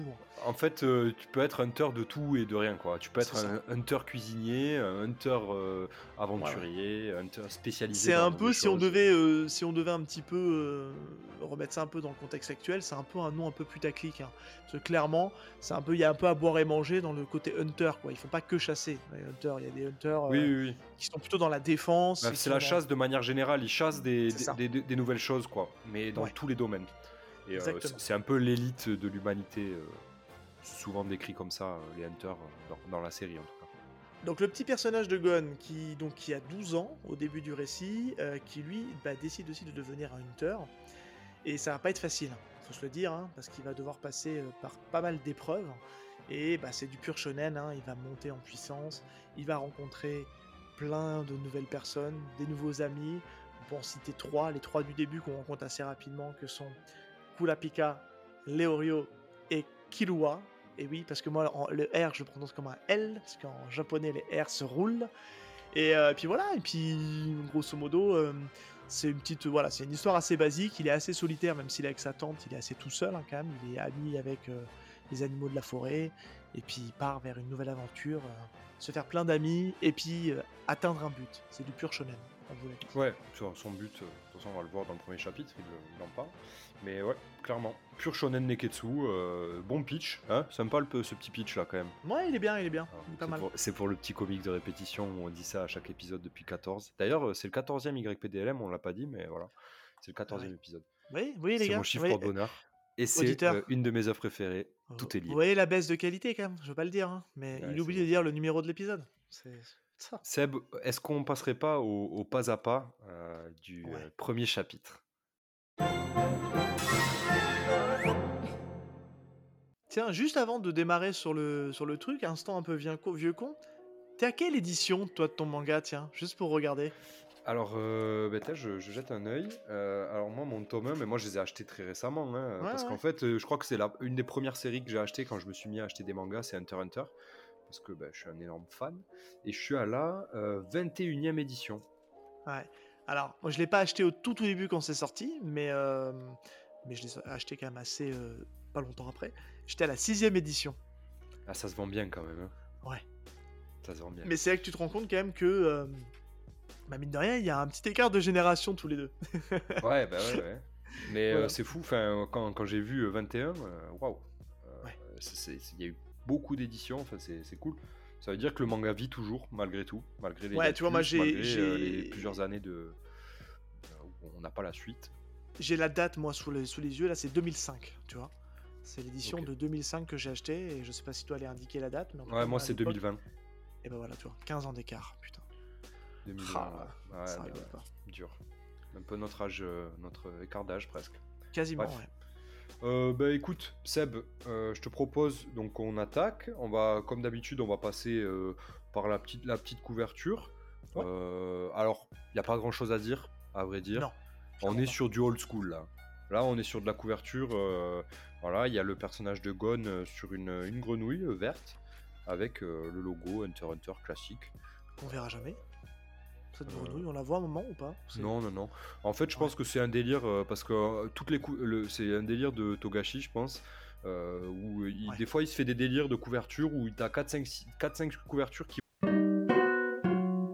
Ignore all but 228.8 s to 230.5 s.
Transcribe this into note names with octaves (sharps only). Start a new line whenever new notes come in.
G3 D#4
B3 F#4 C5
F#3 F4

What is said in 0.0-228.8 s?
hein. En fait, euh, tu peux être hunter de tout et de rien, quoi. Tu peux être un hunter cuisinier, un hunter euh, aventurier, un hunter spécialisé. C'est un peu si on devait euh, si on devait un petit peu euh, remettre ça un peu dans le contexte actuel, c'est un peu un nom un peu putaclic. Hein. Parce que clairement, c'est un peu il y a un peu à boire et manger dans le côté hunter quoi. Ils font pas que chasser. Les hunters, il y a des hunters Oui, oui, oui. qui sont plutôt dans la défense. Bah, c'est la dans- chasse de manière générale. Ils chassent des, des, des- des nouvelles choses, quoi. Mais dans Ouais. tous les domaines. Et euh, c'est un peu l'élite de l'humanité, euh, souvent décrit comme ça, euh, les hunters, dans, dans la série en tout cas. Donc le petit personnage de Gon qui donc qui a 12 ans au début du récit, qui lui bah, décide aussi de devenir un hunter. Et ça va pas être facile, faut se le dire, hein, parce qu'il va devoir passer par pas mal d'épreuves. Et bah, c'est du pur shonen, hein, il va monter en puissance, il va rencontrer plein de nouvelles personnes, des nouveaux amis. Peut en citer trois, les trois du début qu'on rencontre assez rapidement, que sont Kurapika, Leorio et Killua. Et oui, parce que moi, en- le R, je le prononce comme un L, parce qu'en japonais, les R se roulent. Et euh, puis voilà, et puis grosso modo, euh, c'est une petite, voilà, c'est une histoire assez basique. Il est assez solitaire, même s'il est avec sa tante, il est assez tout seul hein, quand même. Il est ami avec euh, les animaux de la forêt, et puis il part vers une nouvelle aventure, se faire plein d'amis, et puis atteindre un but. C'est du pur shonen. Vous l'a. Ouais, son but, euh, de toute façon, on va le voir dans le premier chapitre, il, le- il en parle. Mais ouais, clairement. Pur shonen neketsu, euh, bon pitch, hein Sympa le, peu- ce petit pitch là quand même. Ouais, il est bien, il est bien, Alors, il est pas c'est mal. C'est pour, le petit comique de répétition où on dit ça à chaque épisode depuis 14. D'ailleurs, euh, c'est le 14e YPDLM, on l'a pas dit, mais voilà. C'est le 14e Ouais. épisode. Oui, voyez les C'est gars. mon chiffre voyez- pour bonheur. Et c'est euh, une de mes œuvres préférées. Tout est lié. Vous voyez la baisse de qualité quand même, je veux pas le dire, hein, mais Ouais, il c'est oublie de dire le numéro de l'épisode. C'est ça. Seb, est-ce qu'on passerait pas au, au pas à pas euh, du Ouais. euh, premier chapitre? Tiens, juste avant de démarrer sur le, sur le truc, instant un peu vieux con, vieux con, t'es à quelle édition, toi, de ton manga, tiens, juste pour regarder? Alors, euh, tiens, je, je jette un œil. Euh, alors moi, mon tome 1, mais moi je les ai achetés très récemment. hein, Ouais, parce ouais. qu'en fait, euh, je crois que c'est la- une des premières séries que j'ai achetées quand je me suis mis à acheter des mangas, c'est Hunter x Hunter. Parce que bah, je suis un énorme fan. Et je suis à la euh, 21e édition. Ouais. Alors, moi, je l'ai pas acheté au tout, tout début quand c'est sorti, mais, euh, mais je l'ai acheté quand même assez euh, pas longtemps après. J'étais à la sixième édition. Ah, ça se vend bien quand même. hein. Ouais. Ça se vend bien. Mais c'est là que tu te rends compte quand même que, euh, bah, mine de rien, il y a un petit écart de génération tous les deux. Ouais, bah ouais, ouais. Mais euh, Voilà. c'est fou, enfin, quand, quand j'ai vu euh, 21, euh, waouh. Euh, Ouais. c'est- Il y a eu beaucoup d'éditions, enfin, c'est cool. Ça veut dire que le manga vit toujours, malgré tout, malgré les Ouais, tu vois, moi, malgré, euh, les plusieurs années de euh, où on n'a pas la suite. J'ai la date, moi, sous les, sous les yeux, là, c'est 2005, tu vois. C'est l'édition de 2005 que j'ai acheté, et je sais pas si toi allais indiquer la date. Mais Ouais, moi c'est l'époque- 2020. Et ben voilà, tu vois, 15 ans d'écart, putain. 2020 Ah, ouais. Ouais, ça ouais, rigole ouais, pas. dur. Un peu notre âge, euh, notre écart d'âge presque. Quasiment, Bref. ouais. Euh, bah écoute, Seb, euh, je te propose donc on attaque. On va, comme d'habitude, on va passer euh, par la petite, la petite couverture. Ouais. Euh, alors, il n'y a pas grand chose à dire, à vrai dire. Non. on est pas. sur du old school là. Là, on est sur de la couverture. voilà, il y a le personnage de Gon sur une, une grenouille verte avec le logo Hunter Hunter classique. On verra jamais. Cette Euh, grenouille, on la voit un moment ou pas Non, non, non. En fait, je Ouais. pense que c'est un délire euh, parce que euh, toutes les le- c'est un délire de Togashi, je pense. euh, où il- Ouais. des fois il se fait des délires de couverture où tu as 4-5 couvertures qui